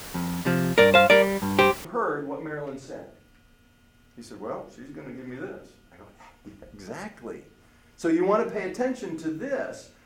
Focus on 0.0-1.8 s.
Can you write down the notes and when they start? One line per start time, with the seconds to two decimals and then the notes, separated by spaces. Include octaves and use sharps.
0.14 F2
0.45 C3 F3
0.78 G2 A#4 D5
0.94 C5 F5
1.10 G3 A#4 D5
1.42 G2
1.59 G4 C5